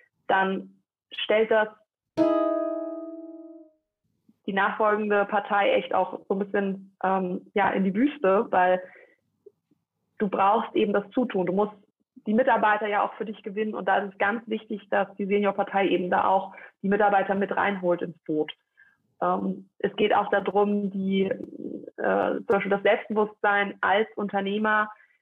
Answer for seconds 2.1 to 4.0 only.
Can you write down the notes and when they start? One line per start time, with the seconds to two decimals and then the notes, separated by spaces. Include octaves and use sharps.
2.17 D#4 E4 G#4 E5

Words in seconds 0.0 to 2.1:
dann stellt das